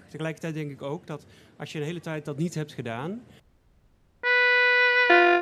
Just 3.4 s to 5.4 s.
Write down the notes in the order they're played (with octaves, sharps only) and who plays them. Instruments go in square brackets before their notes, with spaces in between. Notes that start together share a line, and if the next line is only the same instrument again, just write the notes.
[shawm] B4
[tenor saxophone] F4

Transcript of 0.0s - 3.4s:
Tegelijkertijd denk ik ook dat als je een hele tijd dat niet hebt gedaan...